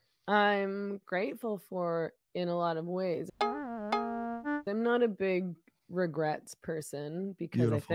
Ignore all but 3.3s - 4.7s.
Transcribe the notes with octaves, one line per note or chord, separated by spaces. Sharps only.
A#3 G#4 G#5
D4
A#3
G#3
A#3 G#4 G#5
D4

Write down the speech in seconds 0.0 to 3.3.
i'm grateful for in a lot of ways.